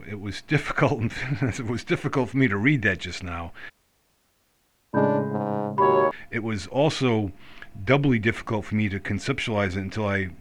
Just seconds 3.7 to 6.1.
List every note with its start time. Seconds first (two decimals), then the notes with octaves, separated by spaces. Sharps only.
4.94 A2 C#3 G#3 D4 B5 G6
5.31 G#2
5.78 D#2 F#4 G4 C#5 B5